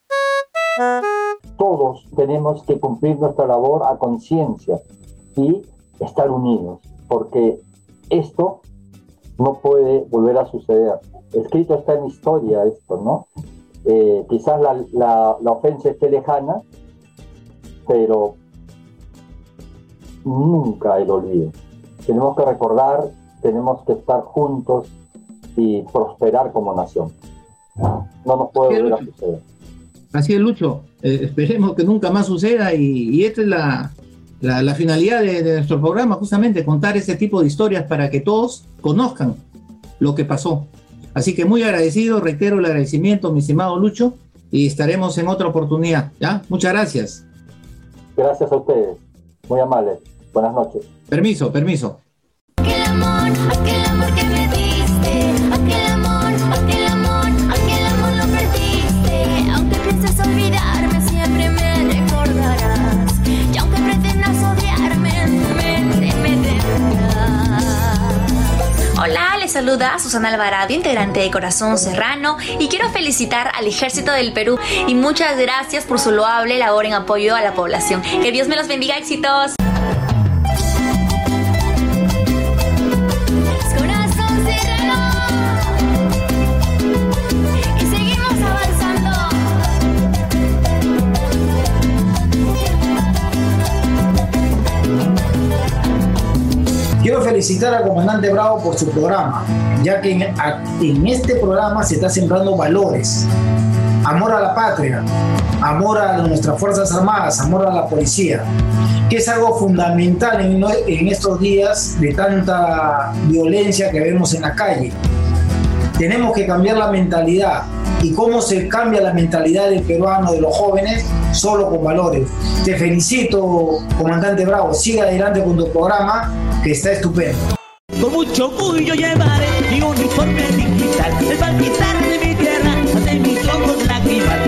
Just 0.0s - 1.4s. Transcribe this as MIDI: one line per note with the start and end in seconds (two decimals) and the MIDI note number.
0.11 0.40 73
0.56 0.76 76
0.78 0.99 59
1.02 1.31 68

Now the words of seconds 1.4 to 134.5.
todos tenemos que cumplir nuestra labor a conciencia y estar unidos, porque esto no puede volver a suceder. Escrito está en historia esto, ¿no? Eh, quizás la, la, la ofensa esté lejana, pero nunca el olvido. Tenemos que recordar, tenemos que estar juntos y prosperar como nación. No nos puede volver a suceder. Así es, Lucho. Eh, esperemos que nunca más suceda y, y esta es la, la, la finalidad de, de, nuestro programa, justamente contar ese tipo de historias para que todos conozcan lo que pasó. Así que muy agradecido, reitero el agradecimiento, mi estimado Lucho, y estaremos en otra oportunidad. ¿ya? Muchas gracias. Gracias a ustedes. Muy amables. Buenas noches. Permiso, permiso. Aquel amor, aquel amor que Saluda Susana Alvarado, integrante de Corazón Serrano, y quiero felicitar al Ejército del Perú y muchas gracias por su loable labor en apoyo a la población. Que Dios me los bendiga, éxitos. Felicitar al comandante Bravo por su programa, ya que en, en este programa se está sembrando valores. Amor a la patria, amor a nuestras Fuerzas Armadas, amor a la policía, que es algo fundamental en, en estos días de tanta violencia que vemos en la calle. Tenemos que cambiar la mentalidad. ¿Y cómo se cambia la mentalidad del peruano, de los jóvenes? Solo con valores. Te felicito, comandante Bravo. Siga adelante con tu programa, que está estupendo. Con mucho orgullo llevaré mi uniforme digital, el palpitar de mi tierra, de mis ojos lágrimas.